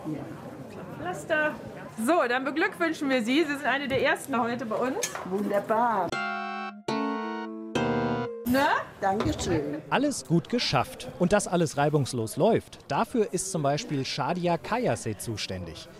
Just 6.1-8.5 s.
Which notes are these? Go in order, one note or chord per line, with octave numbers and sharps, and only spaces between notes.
G#3 F#4 F5 G5 E6
A3 C#4 A#4 F#5
E4
D#2 B2 B3 A#4 C5 F5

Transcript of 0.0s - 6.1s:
Ja. Pflaster. So, dann beglückwünschen wir Sie. Sie sind eine der ersten heute bei uns. Wunderbar.